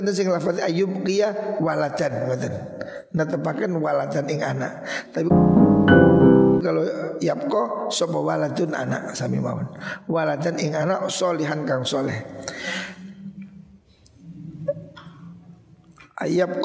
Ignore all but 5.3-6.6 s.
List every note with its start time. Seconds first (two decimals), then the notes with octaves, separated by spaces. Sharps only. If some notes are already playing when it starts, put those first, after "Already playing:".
Already playing: F2 D3 F3 G#3
5.57 G2 D#3 G#3 C#4
5.88 F2 C#3 E3 G3 C4 F#6
6.21 C3 E3 G3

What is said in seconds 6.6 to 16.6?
kalau yapko sapa waladun anak sami mawon. Waladan ing anak solihan kang soleh. Ayap